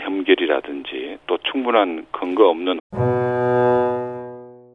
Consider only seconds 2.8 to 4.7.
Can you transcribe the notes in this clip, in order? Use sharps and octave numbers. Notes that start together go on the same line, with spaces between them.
B2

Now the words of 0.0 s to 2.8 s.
혐결이라든지 또 충분한 근거 없는